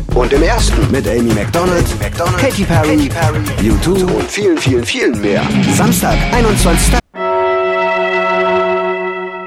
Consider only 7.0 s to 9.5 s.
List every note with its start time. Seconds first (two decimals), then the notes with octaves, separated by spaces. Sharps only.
7.16 F#3 E5